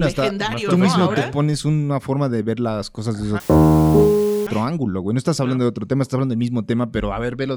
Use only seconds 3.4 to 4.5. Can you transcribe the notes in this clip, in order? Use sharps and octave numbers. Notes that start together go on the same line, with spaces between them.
D#2
G#3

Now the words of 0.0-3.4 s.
hasta legendario, tú ¿no? mismo Ahora. te pones una forma de ver las cosas desde Ajá.